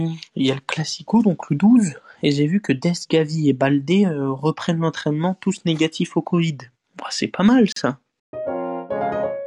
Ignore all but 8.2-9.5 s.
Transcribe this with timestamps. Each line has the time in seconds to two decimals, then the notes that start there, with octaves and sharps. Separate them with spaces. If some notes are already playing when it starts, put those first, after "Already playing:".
8.33 D#5
8.47 F3 C4 F4 A#4 C#5 F5
8.90 F2 C#3 G#3 C#5
9.01 F5
9.12 D#5
9.23 C#5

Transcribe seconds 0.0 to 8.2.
il y a le Classico, donc le 12, et j'ai vu que Dest, Gavi et Baldé euh, reprennent l'entraînement tous négatifs au Covid. Bah, c'est pas mal ça.